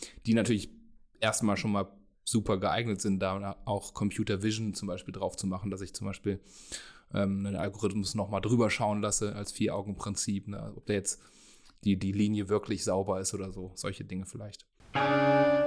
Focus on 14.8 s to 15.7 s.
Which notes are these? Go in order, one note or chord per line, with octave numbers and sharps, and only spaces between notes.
C#3 D4 G#4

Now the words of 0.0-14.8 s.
die natürlich erstmal schon mal super geeignet sind, da auch Computer Vision zum Beispiel drauf zu machen, dass ich zum Beispiel ähm, einen Algorithmus nochmal drüber schauen lasse als Vier-Augen-Prinzip, ne? ob der jetzt die, die Linie wirklich sauber ist oder so, solche Dinge vielleicht.